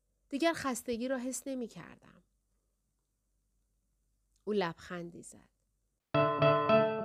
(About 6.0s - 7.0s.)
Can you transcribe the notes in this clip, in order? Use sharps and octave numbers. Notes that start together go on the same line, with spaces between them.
D3 E5
D3 E5
A3 E5